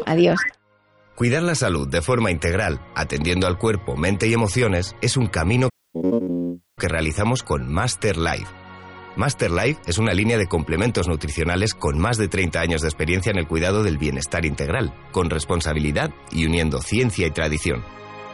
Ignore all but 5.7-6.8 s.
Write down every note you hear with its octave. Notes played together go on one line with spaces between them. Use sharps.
E2
F#2
A#2
F#2
F2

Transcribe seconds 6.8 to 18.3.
que realizamos con Master Life. Master Life es una línea de complementos nutricionales con más de 30 años de experiencia en el cuidado del bienestar integral, con responsabilidad y uniendo ciencia y tradición.